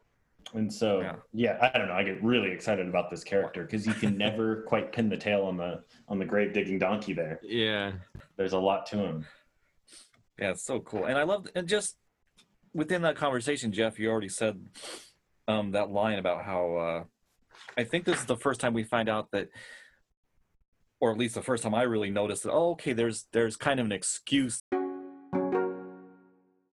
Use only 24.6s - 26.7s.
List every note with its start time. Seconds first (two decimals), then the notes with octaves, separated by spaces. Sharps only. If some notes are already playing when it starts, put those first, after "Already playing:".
24.72 C#4 F#4
25.33 F#3 C#4
25.52 F#4 A#4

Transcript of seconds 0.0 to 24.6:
and so Yeah. yeah. i don't know i get really excited about this character because you can never quite pin the tail on the on the grave digging donkey there Yeah. there's a lot to him Yeah, it's so cool. And I love and just within that conversation, Jeff, you already said um, that line about how uh, I think this is the first time we find out that, or at least the first time I really noticed that. Oh, okay, there's there's kind of an excuse